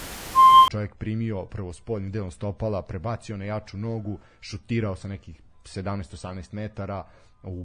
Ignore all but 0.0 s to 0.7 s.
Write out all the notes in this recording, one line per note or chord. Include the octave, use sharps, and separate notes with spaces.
C6